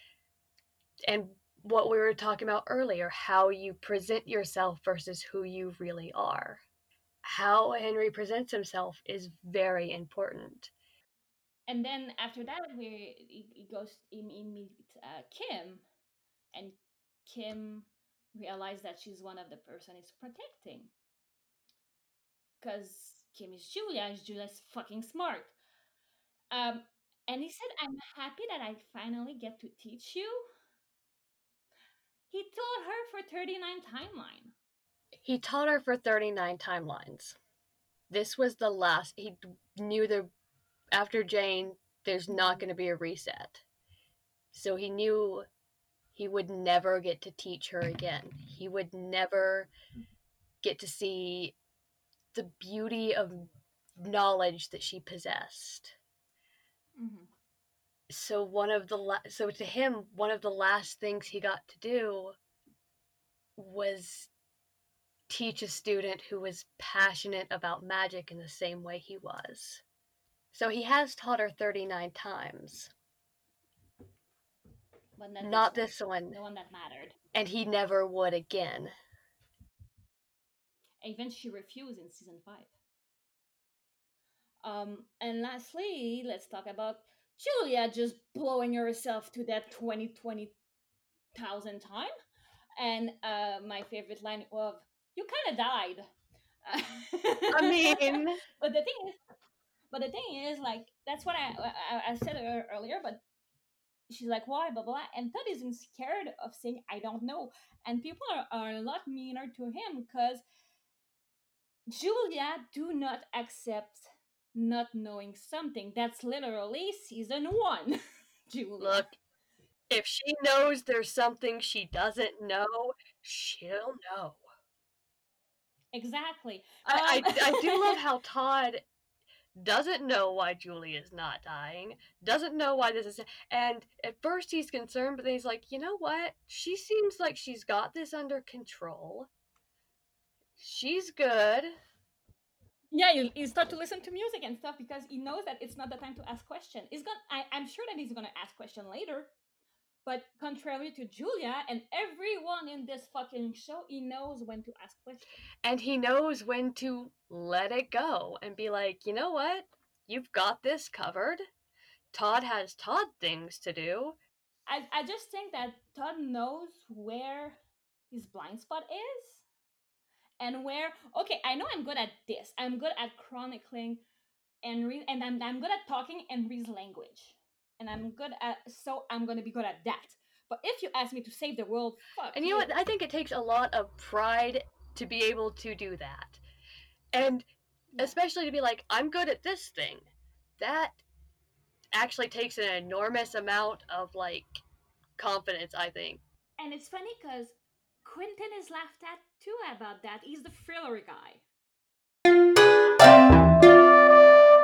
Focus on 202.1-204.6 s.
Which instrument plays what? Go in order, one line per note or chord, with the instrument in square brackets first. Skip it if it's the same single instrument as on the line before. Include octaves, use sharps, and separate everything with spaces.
[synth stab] F4
[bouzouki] D4 G#4 B4
[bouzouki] C4 E5 A5 [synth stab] D5 F5 G5
[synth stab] D#2 E3
[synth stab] F4 [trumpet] D5
[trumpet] D5